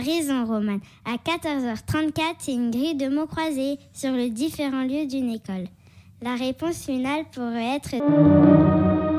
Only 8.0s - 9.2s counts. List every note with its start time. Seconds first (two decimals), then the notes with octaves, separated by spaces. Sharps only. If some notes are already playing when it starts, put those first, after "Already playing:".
Already playing: D4
8.08 D#3
8.25 F#2
8.43 D#3 D#4
8.61 F#2
8.78 F#2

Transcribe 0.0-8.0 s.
raison, Roman. À 14h34, c'est une grille de mots croisés sur les différents lieux d'une école. La réponse finale pourrait être